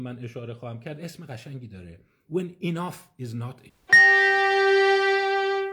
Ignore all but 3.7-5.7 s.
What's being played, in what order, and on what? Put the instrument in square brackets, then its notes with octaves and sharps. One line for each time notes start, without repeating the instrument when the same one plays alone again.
[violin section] G4 [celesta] A#6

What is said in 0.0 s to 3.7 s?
من اشاره خواهم کرد اسم قشنگی داره. When enough is not